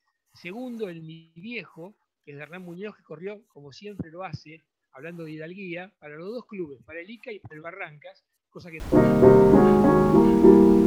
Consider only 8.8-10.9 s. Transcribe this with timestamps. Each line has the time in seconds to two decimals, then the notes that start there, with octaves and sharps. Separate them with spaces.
8.92 C3 D#3 G3 A#3 D#4
9.22 C3 D#3 G3 A#3 D#4
9.52 D#3 G#3 C#4 F#4
9.82 D#3 G#3 C#4 F#4
10.12 E3 G3 A#3
10.42 E3 G3 A#3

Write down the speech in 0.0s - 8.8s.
segundo el mi viejo, que es Hernán Muñoz, que corrió como siempre lo hace, hablando de hidalguía, para los dos clubes, para el ICA y para el Barrancas, cosa que